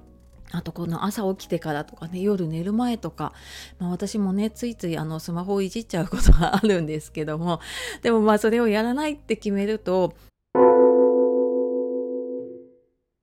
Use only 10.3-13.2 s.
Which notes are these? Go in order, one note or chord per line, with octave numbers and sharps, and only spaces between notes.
C4 F4 F#4 A4 B4